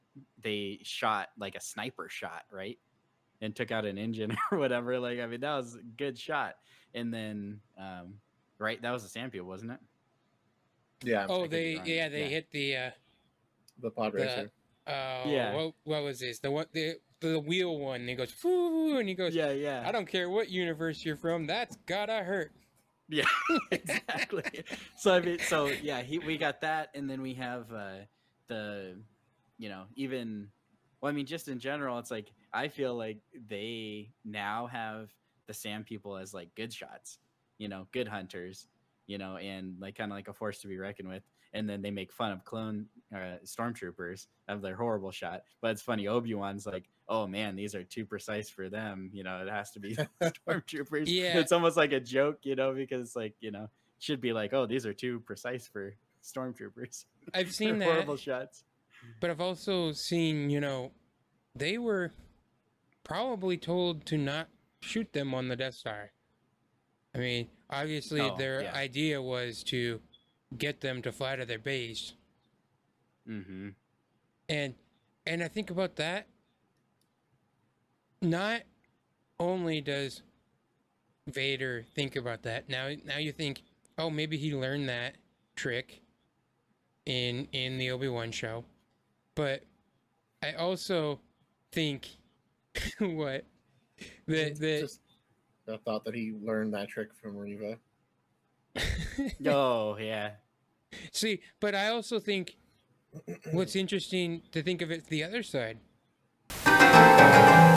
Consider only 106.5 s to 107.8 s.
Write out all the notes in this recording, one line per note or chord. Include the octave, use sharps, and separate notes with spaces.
D#4 G4 B4
C4 D#4 F4 F#4 B4 C5
A#3 C4 D#4 E4 A4 B4
A#2 C#3 F#3 G3 C4 D#4
G#4 A#4 B4 G5
E3 C5 D5